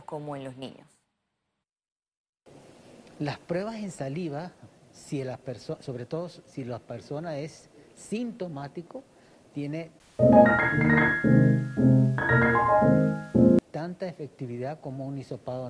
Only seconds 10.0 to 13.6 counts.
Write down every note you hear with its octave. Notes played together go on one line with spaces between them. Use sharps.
A#2 G#3 C4 D#5
D#5 G#5
F6 A#6
G#6 C7
D#3 A#3
C7
A#6
G#6 C7
C3 D#3 G#3 C4
C3 G#3 C4
G#6
A#2 A#3 F6 A#6
G#6 C7
G#5 C6
D#5 G#5
D#3 G#3 C4
A#2 F3 G#3 C4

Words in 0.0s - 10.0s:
como en los niños. Las pruebas en saliva si la sobre todo si la persona es sintomático, tiene